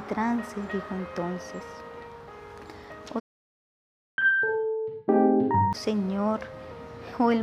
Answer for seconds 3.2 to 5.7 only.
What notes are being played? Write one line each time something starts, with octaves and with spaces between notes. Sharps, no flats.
G6
A4
A3 C4 D#4 G4 G#4
G2 A#5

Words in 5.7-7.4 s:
Señor, oh el